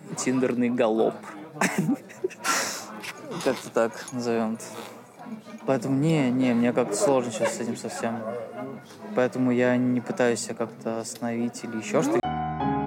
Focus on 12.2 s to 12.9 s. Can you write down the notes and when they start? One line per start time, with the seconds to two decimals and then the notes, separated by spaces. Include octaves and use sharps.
12.23 D#2 F#5
12.60 C#3 G#3 G#5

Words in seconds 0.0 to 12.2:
тиндерный галоп. Как-то так назовем. Поэтому не, не, мне как-то сложно сейчас с этим совсем. Поэтому я не пытаюсь себя как-то остановить или еще что-то.